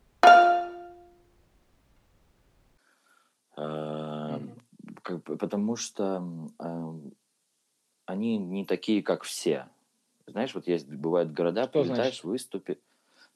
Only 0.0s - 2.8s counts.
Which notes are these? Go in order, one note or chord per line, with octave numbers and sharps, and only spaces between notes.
F4 F5